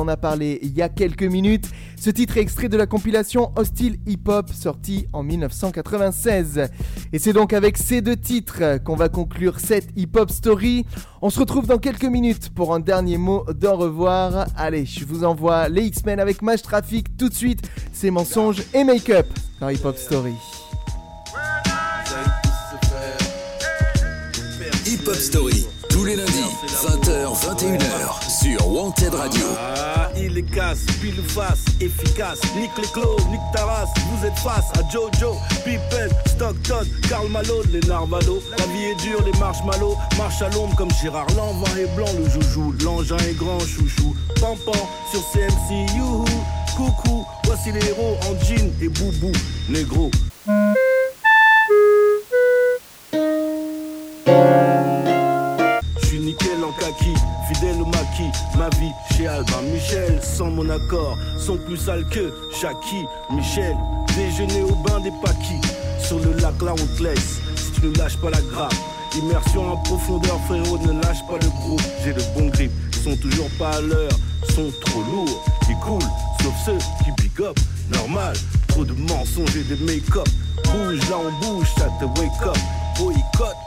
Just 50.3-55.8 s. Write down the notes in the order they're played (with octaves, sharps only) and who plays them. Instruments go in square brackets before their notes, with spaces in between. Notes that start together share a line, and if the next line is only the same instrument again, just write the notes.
[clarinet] G#3
C5
A5
G#4
B4
[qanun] D#4
C#3 F3 F#3 D4
F4 E5 F5
E4 A#4 D5 F5